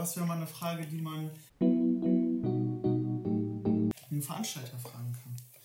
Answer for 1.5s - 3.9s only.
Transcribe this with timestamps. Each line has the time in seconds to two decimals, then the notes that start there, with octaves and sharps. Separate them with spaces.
1.61 F#3 B3 E4
2.02 F#3 B3 E4
2.43 B2 G3 D#4 F#4
2.84 B2 G3 D#4 F#4
3.25 A2 F#3 A3 D#4 G4
3.65 A2 F#3 A3 D#4 G4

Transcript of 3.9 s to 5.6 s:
einen Veranstalter fragen kann.